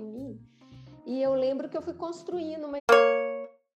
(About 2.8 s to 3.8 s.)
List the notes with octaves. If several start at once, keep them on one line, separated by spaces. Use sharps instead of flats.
A#3 C#5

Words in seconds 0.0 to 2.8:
em mim? E eu lembro que eu fui construindo uma